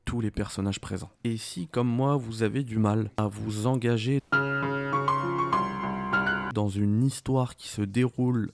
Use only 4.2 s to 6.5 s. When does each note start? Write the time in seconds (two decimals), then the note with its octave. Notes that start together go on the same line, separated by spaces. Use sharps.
4.32 C#3 F6
4.62 C#3
4.93 C#3 C#6
5.08 C6
5.23 F3
5.38 C#6
5.52 C2 C6
5.83 C2
6.12 C2 F6
6.27 F#6